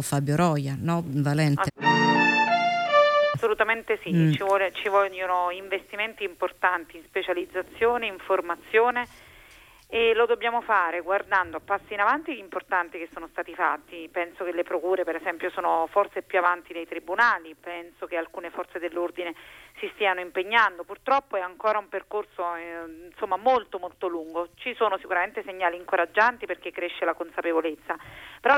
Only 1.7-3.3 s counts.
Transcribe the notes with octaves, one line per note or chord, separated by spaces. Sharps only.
D3 F3 A#3 D4 A#5
A5
F5
D5